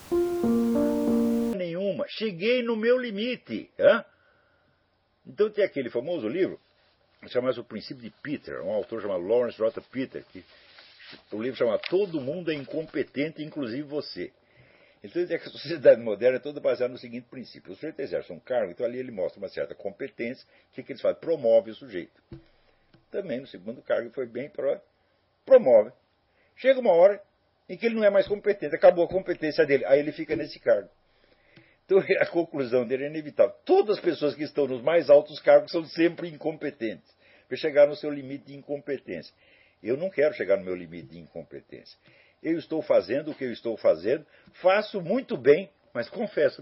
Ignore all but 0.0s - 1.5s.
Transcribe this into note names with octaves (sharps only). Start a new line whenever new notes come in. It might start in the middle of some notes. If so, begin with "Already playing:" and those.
F4
A#3
D4
A#3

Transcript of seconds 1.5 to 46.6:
nenhuma, cheguei no meu limite. Hã? Então tem aquele famoso livro, chamado O Princípio de Peter, um autor chamado Lawrence Rota Peter, que o livro chama Todo Mundo é Incompetente, inclusive você. Então a sociedade moderna é toda baseada no seguinte princípio. O sujeito exerce um cargo, então ali ele mostra uma certa competência, o que, que ele faz? Promove o sujeito. Também no segundo cargo foi bem pro, promove. Chega uma hora em que ele não é mais competente, acabou a competência dele, aí ele fica nesse cargo. Então a conclusão dele é inevitável. Todas as pessoas que estão nos mais altos cargos são sempre incompetentes. Para chegar no seu limite de incompetência. Eu não quero chegar no meu limite de incompetência. Eu estou fazendo o que eu estou fazendo, faço muito bem, mas confesso,